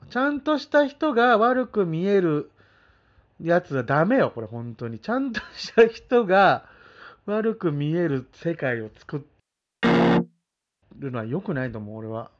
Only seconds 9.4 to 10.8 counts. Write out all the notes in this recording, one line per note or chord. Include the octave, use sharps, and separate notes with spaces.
C#3 F3 A#3